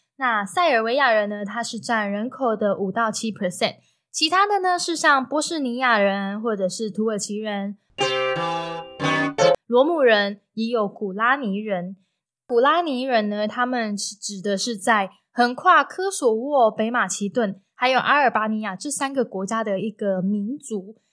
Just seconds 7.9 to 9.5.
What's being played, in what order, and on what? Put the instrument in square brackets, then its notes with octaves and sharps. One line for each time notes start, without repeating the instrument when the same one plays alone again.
[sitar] C3 G4 C5 [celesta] F7
[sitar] E3
F#2 D#3 B3
[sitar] E3 G#3 A4 [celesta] C5 C#5 F5